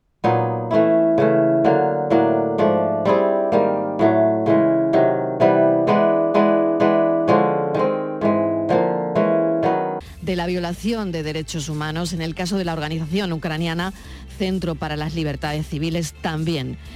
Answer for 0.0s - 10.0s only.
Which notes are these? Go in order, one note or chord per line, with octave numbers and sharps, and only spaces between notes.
A#2 F#3 B3 D#4
E3 A3 C#4 E4
C#3 E3 A3
D3 F#3 A#3
A2 F#3 A#3 D4
G#2 F3 A3 D4
G3 C4 E4 G#4
G#2 D#3 G3 A#3
A2 F#3 A3
C#3 E3 G#3
C3 D#3 F#3
C3 E3 G3 B3
E3 G#3 B3 D4
E3 G#3 B3 D4
E3 G#3 B3 D4
D3 F3 G#3 C#4
D#3 G#3 C4
G#2 E3 G#3
D3 F3 A#3
E3 G#3 C#4
D#3 F#3 B3